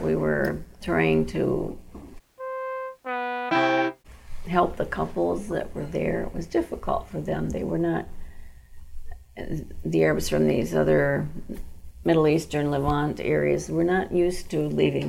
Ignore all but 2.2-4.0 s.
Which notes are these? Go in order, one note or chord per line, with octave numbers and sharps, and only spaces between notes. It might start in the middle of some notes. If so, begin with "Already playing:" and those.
C5
B3
C3 E4 G5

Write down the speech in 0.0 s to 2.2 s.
we were trying to